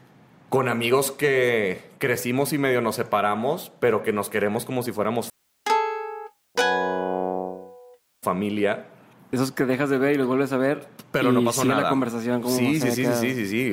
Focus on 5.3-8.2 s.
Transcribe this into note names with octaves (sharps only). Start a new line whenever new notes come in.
G#4 A4
F#2 B4 F#5 G#5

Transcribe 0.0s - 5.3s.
con amigos que crecimos y medio nos separamos, pero que nos queremos como si fuéramos